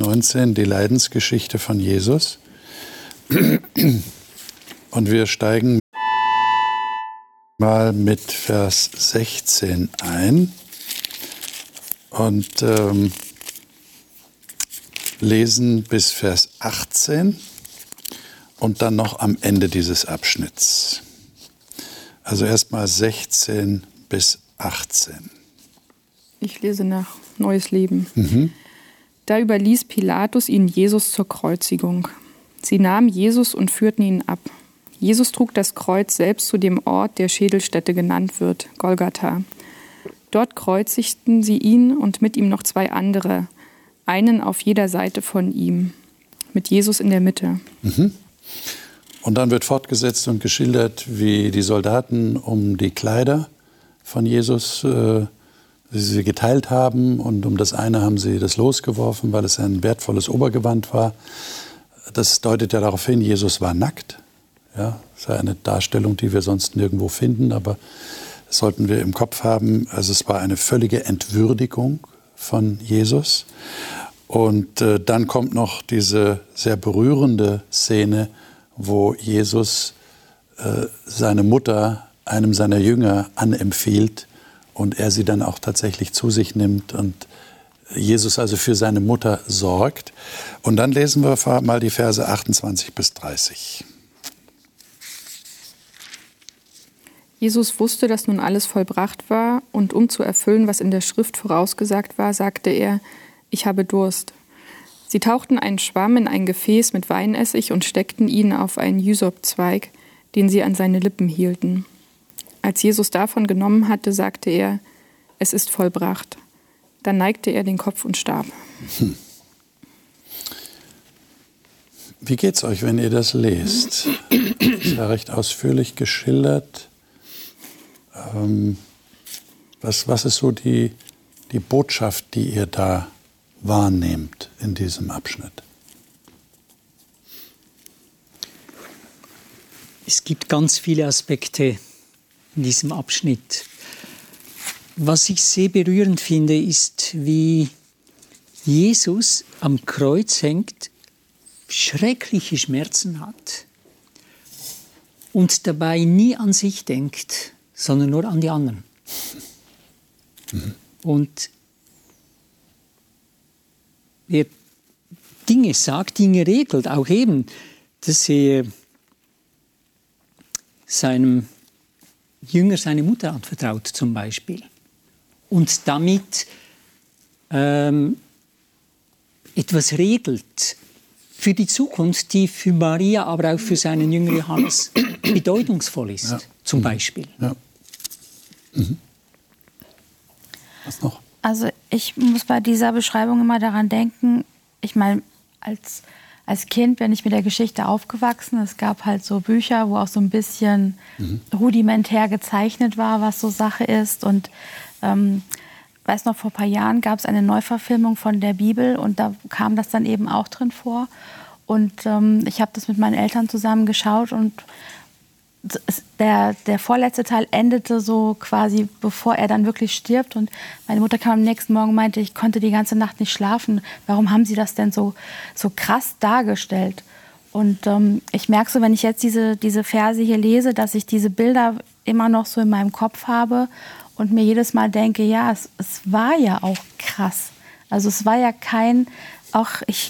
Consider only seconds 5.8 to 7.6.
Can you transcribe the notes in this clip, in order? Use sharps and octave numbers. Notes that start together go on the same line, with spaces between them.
A5 B5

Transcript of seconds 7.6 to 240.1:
mal mit Vers 16 ein. Und ähm, lesen bis Vers 18 und dann noch am Ende dieses Abschnitts. Also erstmal 16 bis 18. Ich lese nach Neues Leben. Mhm. Da überließ Pilatus ihnen Jesus zur Kreuzigung. Sie nahmen Jesus und führten ihn ab. Jesus trug das Kreuz selbst zu dem Ort, der Schädelstätte genannt wird, Golgatha. Dort kreuzigten sie ihn und mit ihm noch zwei andere, einen auf jeder Seite von ihm, mit Jesus in der Mitte. Mhm. Und dann wird fortgesetzt und geschildert, wie die Soldaten um die Kleider von Jesus äh, sie geteilt haben und um das eine haben sie das losgeworfen, weil es ein wertvolles Obergewand war. Das deutet ja darauf hin, Jesus war nackt. Ja, das ist eine Darstellung, die wir sonst nirgendwo finden, aber das sollten wir im Kopf haben. Also es war eine völlige Entwürdigung von Jesus. Und äh, dann kommt noch diese sehr berührende Szene, wo Jesus äh, seine Mutter einem seiner Jünger anempfiehlt und er sie dann auch tatsächlich zu sich nimmt und Jesus also für seine Mutter sorgt. Und dann lesen wir mal die Verse 28 bis 30. Jesus wusste, dass nun alles vollbracht war, und um zu erfüllen, was in der Schrift vorausgesagt war, sagte er, ich habe Durst. Sie tauchten einen Schwamm in ein Gefäß mit Weinessig und steckten ihn auf einen Jysopzweig, den sie an seine Lippen hielten. Als Jesus davon genommen hatte, sagte er, es ist vollbracht. Dann neigte er den Kopf und starb. Wie geht's euch, wenn ihr das lest? Das ist ja recht ausführlich geschildert. Ähm, was, was ist so die, die Botschaft, die ihr da wahrnehmt in diesem Abschnitt? Es gibt ganz viele Aspekte in diesem Abschnitt. Was ich sehr berührend finde, ist, wie Jesus am Kreuz hängt, schreckliche Schmerzen hat und dabei nie an sich denkt, sondern nur an die anderen. Mhm. Und wer Dinge sagt, Dinge regelt, auch eben, dass er seinem Jünger seine Mutter anvertraut zum Beispiel und damit ähm, etwas regelt für die Zukunft, die für Maria, aber auch für seinen Jünger Johannes bedeutungsvoll ist, ja. zum. Beispiel. Ja. Mhm. Was noch? Also ich muss bei dieser Beschreibung immer daran denken, ich meine, als, als Kind bin ich mit der Geschichte aufgewachsen. Es gab halt so Bücher, wo auch so ein bisschen mhm. rudimentär gezeichnet war, was so Sache ist. Und ähm, weiß noch, vor ein paar Jahren gab es eine Neuverfilmung von der Bibel und da kam das dann eben auch drin vor. Und ähm, ich habe das mit meinen Eltern zusammen geschaut und der, der vorletzte Teil endete so quasi, bevor er dann wirklich stirbt. Und meine Mutter kam am nächsten Morgen und meinte, ich konnte die ganze Nacht nicht schlafen. Warum haben Sie das denn so, so krass dargestellt? Und ähm, ich merke so, wenn ich jetzt diese, diese Verse hier lese, dass ich diese Bilder immer noch so in meinem Kopf habe und mir jedes Mal denke, ja, es, es war ja auch krass. Also es war ja kein, auch ich